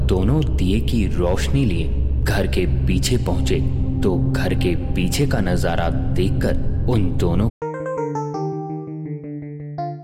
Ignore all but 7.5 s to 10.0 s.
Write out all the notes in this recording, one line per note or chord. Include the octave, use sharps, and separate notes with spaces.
D#3 A#4
C5
D#3
C5
D3 A#4
D3 A4
D#3 G4
D#3
D#3
D#3
D3
D3
D3
D3
D3 F4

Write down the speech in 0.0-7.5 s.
दोनों दिए की रोशनी लिए घर के पीछे पहुँचे। तो घर के पीछे का नज़ारा देखकर उन दोनों